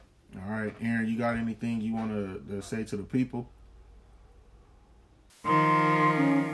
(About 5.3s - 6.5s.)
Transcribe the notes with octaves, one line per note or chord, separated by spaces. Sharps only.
D#3 F3 C6
C#4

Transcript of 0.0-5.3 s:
All right, Aaron, you got anything you want to, to say to the people?